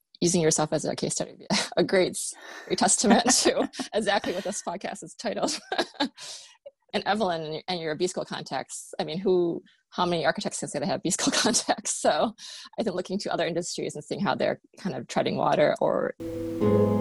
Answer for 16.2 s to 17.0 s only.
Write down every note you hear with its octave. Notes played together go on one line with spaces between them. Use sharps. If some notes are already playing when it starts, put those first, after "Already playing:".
Already playing: G#2 E3 B3
G#2 F#3 G#3 B3 E4 G#4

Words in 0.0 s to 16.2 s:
using yourself as a case study would be a great, great testament to exactly what this podcast is titled. and Evelyn and your B school contacts, I mean, who, how many architects can say they have B school contacts? So I think looking to other industries and seeing how they're kind of treading water or